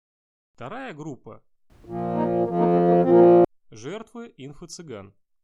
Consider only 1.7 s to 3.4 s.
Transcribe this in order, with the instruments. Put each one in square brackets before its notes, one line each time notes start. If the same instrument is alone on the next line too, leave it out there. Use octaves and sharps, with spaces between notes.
[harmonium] A#2 F3
A#3 D#4
F2 F3 A#3
A#3 D#4
G#3 C4
A#3
A#2 F3 C4
A#3
G#3 C4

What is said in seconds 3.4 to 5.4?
жертвы инфо-цыган.